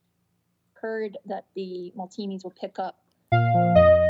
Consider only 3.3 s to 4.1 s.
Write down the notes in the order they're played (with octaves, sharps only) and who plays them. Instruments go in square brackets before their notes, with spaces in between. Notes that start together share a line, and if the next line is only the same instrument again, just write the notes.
[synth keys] A#2 F5
F3
F2 D#5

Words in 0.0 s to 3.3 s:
heard that the Meltemis would pick up